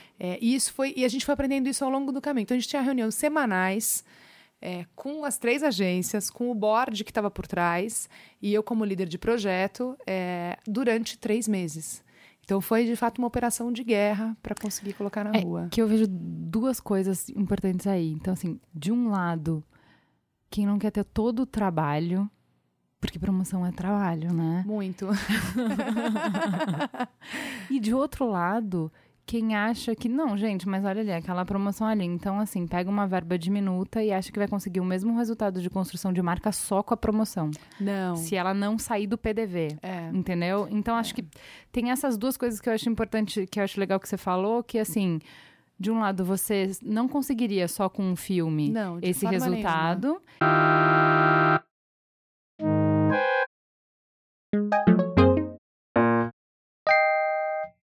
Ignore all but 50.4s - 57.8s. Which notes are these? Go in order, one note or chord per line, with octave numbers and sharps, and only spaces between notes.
D#3 E4 F4 G4
G#2 D#3 D#4
B4 C5 G5 G#5
G#3
D#5 G5 G#5
F3 F#3 A3
C#5
F#2 A#3 C4 G#4 C5 D#6
D#4
A#2
D#5 G5 C7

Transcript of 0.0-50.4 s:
É, e isso foi e a gente foi aprendendo isso ao longo do caminho. Então a gente tinha reuniões semanais é, com as três agências, com o board que estava por trás e eu como líder de projeto é, durante três meses. Então foi de fato uma operação de guerra para conseguir colocar na É, rua. que eu vejo duas coisas importantes aí. Então, assim, de um lado, quem não quer ter todo o trabalho, porque promoção é trabalho, né? Muito. E de outro lado, quem acha que, não, gente, mas olha ali, aquela promoção ali. Então, assim, pega uma verba diminuta e acha que vai conseguir o mesmo resultado de construção de marca só com a promoção. Não. Se ela não sair do PDV. É. Entendeu? Então, acho que tem essas duas coisas que eu acho importante, que eu acho legal que você falou, que assim. De um lado, você não conseguiria só com um filme Não, esse resultado.